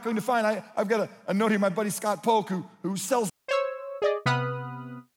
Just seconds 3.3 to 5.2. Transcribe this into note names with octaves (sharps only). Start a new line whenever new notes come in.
C5 C#5 E6
G#4 D5 D#5
C3 B3 B5 D#6 F6 F#6